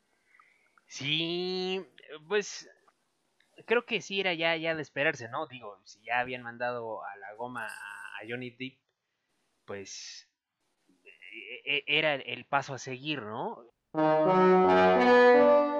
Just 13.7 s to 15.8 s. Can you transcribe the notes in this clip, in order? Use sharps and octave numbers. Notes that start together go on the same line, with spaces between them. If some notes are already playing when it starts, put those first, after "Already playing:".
D#3
F#3
F#2
B3
D4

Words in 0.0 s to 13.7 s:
Sí, pues creo que sí era ya, ya de esperarse, ¿no? Digo, si ya habían mandado a la goma a, Johnny Depp, pues e, e, era el paso a seguir, ¿no?